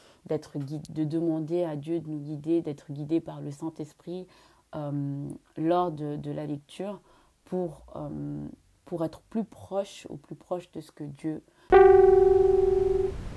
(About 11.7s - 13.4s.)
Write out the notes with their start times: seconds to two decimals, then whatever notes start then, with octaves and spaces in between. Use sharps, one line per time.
11.72 F#4 G4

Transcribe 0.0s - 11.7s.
demander à Dieu de nous guider, d'être guidé par le Saint-Esprit euh, lors de, la lecture pour, être plus proche, au plus proche de ce que Dieu